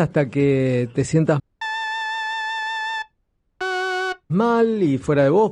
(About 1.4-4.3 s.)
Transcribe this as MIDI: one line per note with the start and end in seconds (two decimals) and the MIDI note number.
1.61 3.02 81
3.61 4.12 66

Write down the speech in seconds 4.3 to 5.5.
mal y fuera de vos